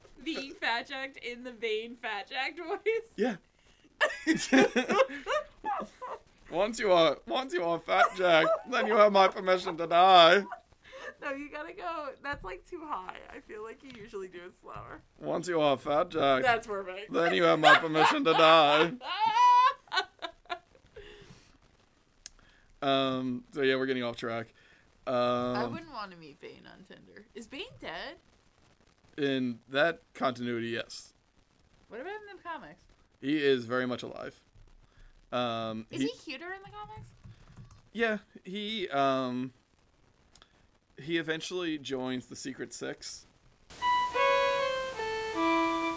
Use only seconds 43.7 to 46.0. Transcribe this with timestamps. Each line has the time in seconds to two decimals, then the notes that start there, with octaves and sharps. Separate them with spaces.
43.82 B5
44.12 B4 C#5
44.61 C5
44.95 A4
45.36 E4 D6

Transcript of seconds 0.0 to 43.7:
being Fat Jacked in the Bane Fat Jacked voice? Yeah. once you are once you are fat jacked, then you have my permission to die. No, you gotta go. That's like too high. I feel like you usually do it slower. Once you are fat Jack, That's perfect. then you have my permission to die. Um. So yeah, we're getting off track. Um, I wouldn't want to meet Bane on Tinder. Is Bane dead? in that continuity, yes, What about in the comics? he is very much alive. Um, Is he, cuter in the comics? Yeah, he um he eventually joins the Secret Six.